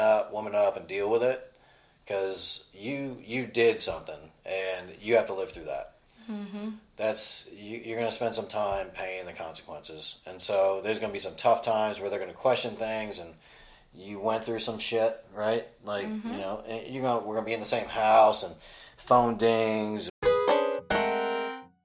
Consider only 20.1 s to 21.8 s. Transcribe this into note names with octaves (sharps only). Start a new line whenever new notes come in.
G#4 B4
C#4 D4 C5
G#3 A3 C4 A#4 F#5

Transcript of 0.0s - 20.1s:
up, woman up, and deal with it. Because you you did something, and you have to live through that. Mm-hmm. That's you, you're going to spend some time paying the consequences, and so there's going to be some tough times where they're going to question things, and you went through some shit, right? Like you mm-hmm. know, and you're going we're going to be in the same house, and phone dings